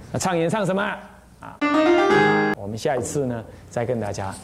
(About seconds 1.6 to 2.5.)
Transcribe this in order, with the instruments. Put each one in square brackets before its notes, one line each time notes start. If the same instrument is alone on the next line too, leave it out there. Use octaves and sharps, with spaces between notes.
[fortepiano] D4
D#4
F4
G4
G#2 D#3 G#4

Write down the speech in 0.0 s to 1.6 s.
那唱言唱什么啊？